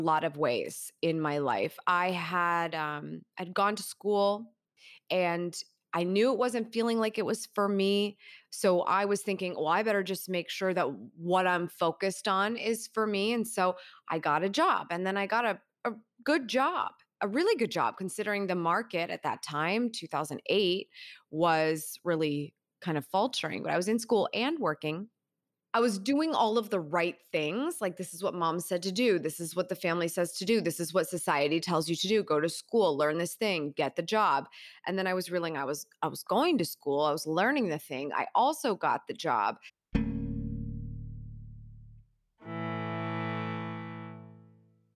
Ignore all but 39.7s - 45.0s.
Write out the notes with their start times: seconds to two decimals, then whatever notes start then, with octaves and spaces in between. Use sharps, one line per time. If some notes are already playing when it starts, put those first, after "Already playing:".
39.95 D1 A3 A#3 C#4
42.43 A2 E3 A3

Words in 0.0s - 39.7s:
lot of ways in my life. I had um I'd gone to school and I knew it wasn't feeling like it was for me. So I was thinking, well, I better just make sure that what I'm focused on is for me. And so I got a job and then I got a, a good job, a really good job, considering the market at that time, 2008, was really kind of faltering. But I was in school and working. I was doing all of the right things. Like, this is what mom said to do. This is what the family says to do. This is what society tells you to do. Go to school, learn this thing, get the job. And then I was realizing I was I was going to school. I was learning the thing. I also got the job.